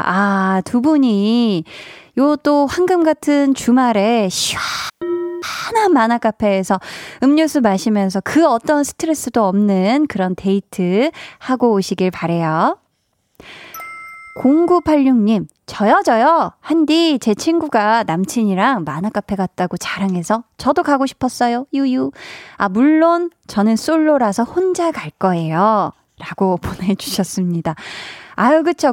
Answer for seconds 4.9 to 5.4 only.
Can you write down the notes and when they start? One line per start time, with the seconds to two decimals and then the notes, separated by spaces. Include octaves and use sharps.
5.01 F4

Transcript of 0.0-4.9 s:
아, 두 분이 요 또 황금 같은 주말에 시원